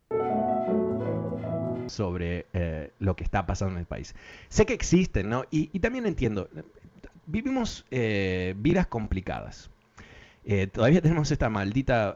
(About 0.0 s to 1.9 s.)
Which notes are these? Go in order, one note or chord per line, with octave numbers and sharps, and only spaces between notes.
B2 A4
F#5
A3 E5
F#5
B2 E5
F#3 A3
A2
B4
E3 B3 C#5
A2 B4
E3 B3 E5
B2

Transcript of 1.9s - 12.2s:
sobre eh, lo que está pasando en el país. Sé que existen, ¿no? Y, también entiendo, vivimos vidas complicadas. todavía tenemos esta maldita